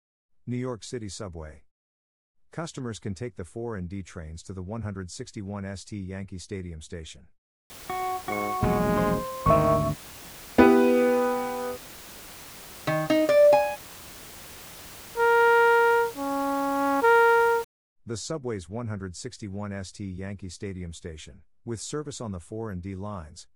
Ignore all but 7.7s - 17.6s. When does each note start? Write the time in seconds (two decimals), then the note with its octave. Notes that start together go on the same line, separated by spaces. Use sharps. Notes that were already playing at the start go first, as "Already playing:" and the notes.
7.90 F#4
8.28 G#2 F#4 C#6
8.62 E1 A#1 F#3 G#3
8.98 C5
9.46 G#1 D2 D3 D#3 E5 C#6
10.58 B3 E4 G4 B4
12.87 D#3
13.10 D#4
13.29 D5
13.53 G#5
15.18 A#4
16.17 C#4
17.02 A#4